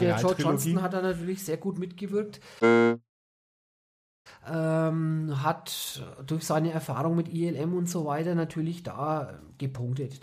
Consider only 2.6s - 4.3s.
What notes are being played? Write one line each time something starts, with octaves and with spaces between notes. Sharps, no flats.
A#2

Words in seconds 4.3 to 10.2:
ähm, hat durch seine Erfahrung mit ILM und so weiter natürlich da gepunktet,